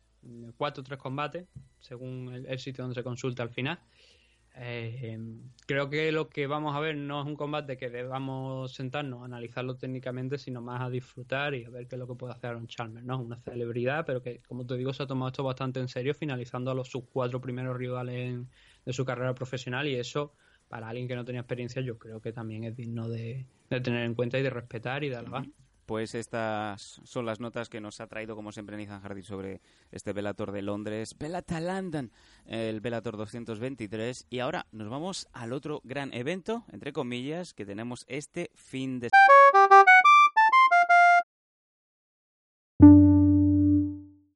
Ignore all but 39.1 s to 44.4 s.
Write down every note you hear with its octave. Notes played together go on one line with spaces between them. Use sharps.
G5
C#5
G4
G4
F#5
D6
A5
C6
F5
F5
F#2 D4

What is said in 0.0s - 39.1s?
4-3 combates, según el, el sitio donde se consulta al final. Eh, creo que lo que vamos a ver no es un combate que debamos sentarnos a analizarlo técnicamente, sino más a disfrutar y a ver qué es lo que puede hacer Aaron Chalmers, ¿no? Una celebridad, pero que, como te digo, se ha tomado esto bastante en serio, finalizando a los sus cuatro primeros rivales en- de su carrera profesional y eso, para alguien que no tenía experiencia, yo creo que también es digno de, de tener en cuenta y de respetar y de alabar. Pues estas son las notas que nos ha traído, como siempre, Nathan Hardy sobre este Bellator de Londres, Bellator London, el Bellator 223. Y ahora nos vamos al otro gran evento, entre comillas, que tenemos este fin de